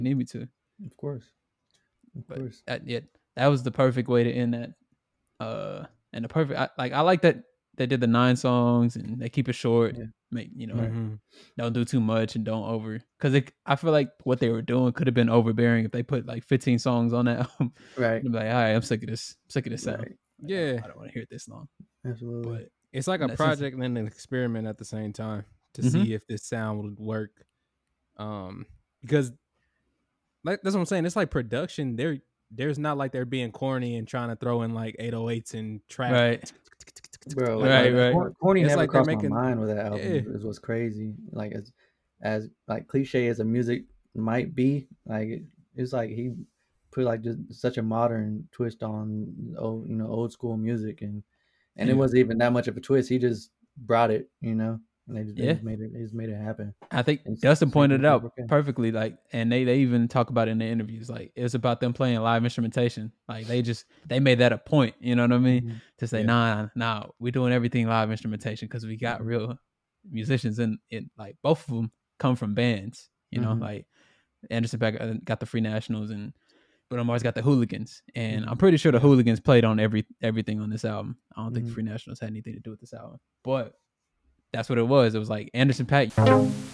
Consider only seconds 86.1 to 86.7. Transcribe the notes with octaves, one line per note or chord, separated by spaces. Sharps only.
A2 C#3 G#3 C4